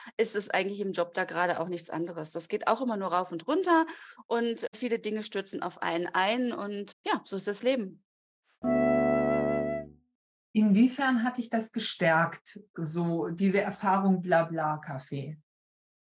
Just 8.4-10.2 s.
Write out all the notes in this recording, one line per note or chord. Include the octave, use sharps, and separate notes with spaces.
D2 B3 E5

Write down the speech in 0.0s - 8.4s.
ist es eigentlich im Job da gerade auch nichts anderes. Das geht auch immer nur rauf und runter und viele Dinge stürzen auf einen ein und ja, so ist das Leben.